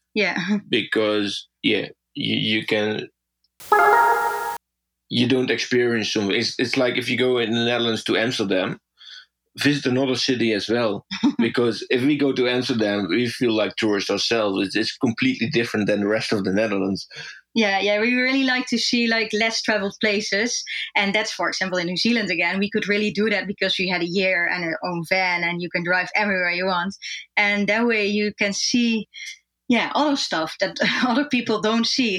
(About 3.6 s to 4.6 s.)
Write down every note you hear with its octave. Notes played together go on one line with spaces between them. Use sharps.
G#4
F5
G#5
A#4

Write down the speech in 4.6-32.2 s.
you don't experience something it's, it's like if you go in the netherlands to amsterdam visit another city as well because if we go to amsterdam we feel like tourists ourselves. It's, it's completely different than the rest of the netherlands. Yeah yeah we really like to see like less traveled places. And that's for example in new zealand again we could really do that because we had a year and our own van and you can drive everywhere you want. And that way you can see yeah other stuff that other people don't see.